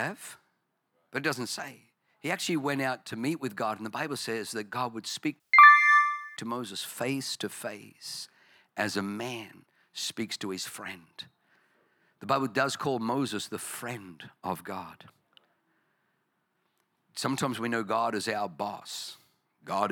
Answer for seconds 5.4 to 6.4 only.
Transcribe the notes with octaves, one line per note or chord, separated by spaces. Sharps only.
D6 A6 C7